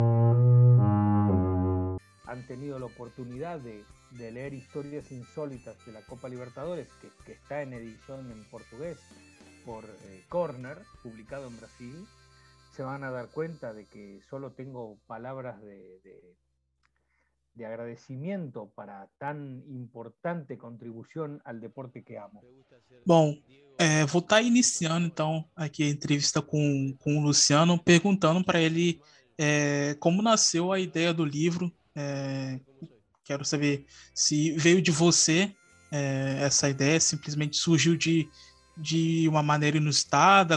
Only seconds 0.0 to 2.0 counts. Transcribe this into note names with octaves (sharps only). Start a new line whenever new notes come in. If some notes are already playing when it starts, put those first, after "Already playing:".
Already playing: A#2
B2
G#2
F#2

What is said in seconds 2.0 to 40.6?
han tenido la oportunidad de, leer historias insólitas de la Copa Libertadores, que, está en edición en portugués por eh, Corner, publicado en Brasil, se van a dar cuenta de que solo tengo palabras de, de, agradecimiento para tan importante contribuição ao deporte que amo. Bom, é, vou estar tá iniciando então aqui a entrevista com, com o Luciano, perguntando para ele é, como nasceu a ideia do livro. É, quero saber se veio de você é, essa ideia, simplesmente surgiu de, de uma maneira inusitada?